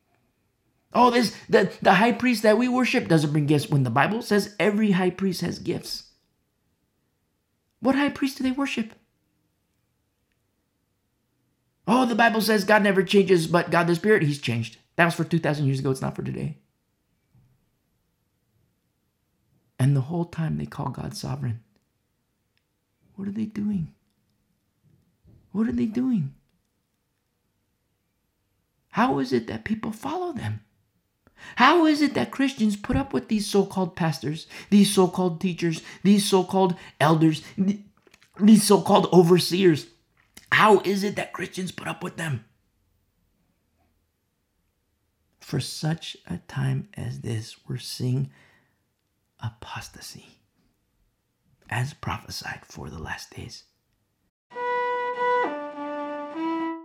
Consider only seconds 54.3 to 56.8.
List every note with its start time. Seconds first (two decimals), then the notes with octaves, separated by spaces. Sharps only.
54.54 B4
55.15 B4
55.45 D4
55.76 D4
56.36 E4